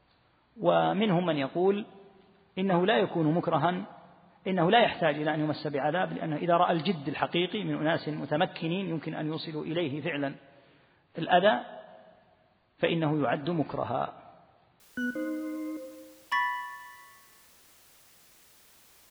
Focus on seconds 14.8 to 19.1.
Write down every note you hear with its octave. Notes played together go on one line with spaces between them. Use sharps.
B3 F#6
D#4 C5
B5 C#6 A6 B6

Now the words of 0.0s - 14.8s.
ومنهم من يقول إنه لا يكون مكرها إنه لا يحتاج إلى أن يمس بعذاب لأنه إذا رأى الجد الحقيقي من أناس متمكنين يمكن أن يوصلوا إليه فعلا. الأذى فإنه يعد مكرها.